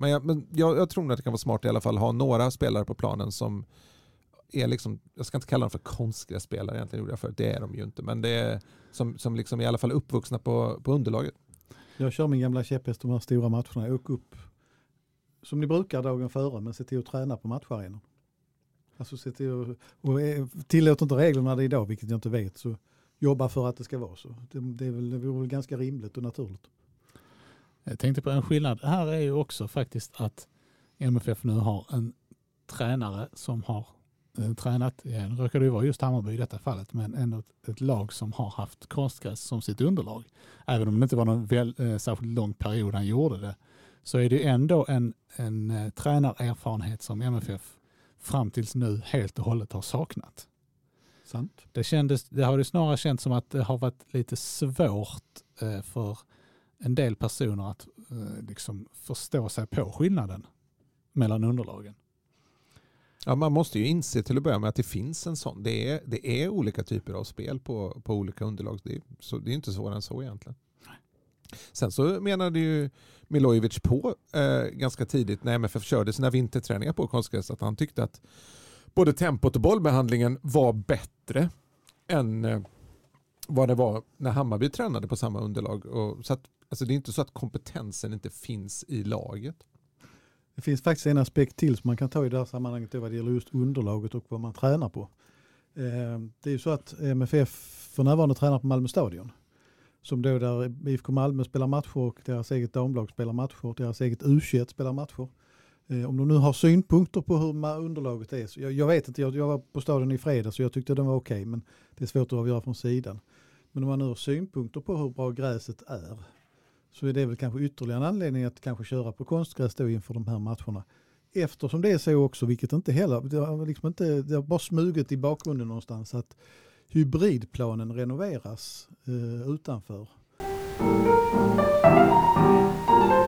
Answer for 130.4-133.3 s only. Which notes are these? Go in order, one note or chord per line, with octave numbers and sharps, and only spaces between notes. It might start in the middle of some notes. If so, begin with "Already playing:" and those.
Already playing: G4
A2 E3 G3 A#3 A4
A#4
A2 E3 G3 A#3
D5
E2 C3 E3 G3 E5
F5
A#5
A#5
E2 C3 E3 G3
A#2 G3 A#3 A#5
A5
C5